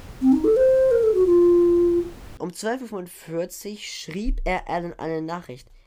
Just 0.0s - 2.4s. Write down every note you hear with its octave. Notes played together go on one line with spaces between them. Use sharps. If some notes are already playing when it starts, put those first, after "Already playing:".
C4
D#4
A4
C5
A#4
A4
F#4
F4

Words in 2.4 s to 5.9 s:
Um 12.45 Uhr schrieb er Alan eine Nachricht.